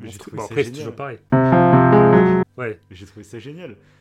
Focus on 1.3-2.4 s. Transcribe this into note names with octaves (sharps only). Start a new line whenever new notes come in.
C3
F3
C3
G#3
F#3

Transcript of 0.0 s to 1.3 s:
Bon, ça après, c'est toujours pareil.